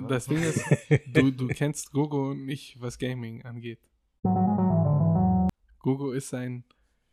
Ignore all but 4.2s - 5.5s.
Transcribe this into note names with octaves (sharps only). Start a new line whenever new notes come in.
G#2 F#3
F#3
G#2 G#3
F#3
G#2 E3
D3
G#2
E3
E2 F#3